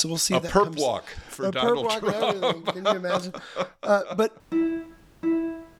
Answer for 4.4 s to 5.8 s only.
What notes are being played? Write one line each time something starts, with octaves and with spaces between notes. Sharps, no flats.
E4
E4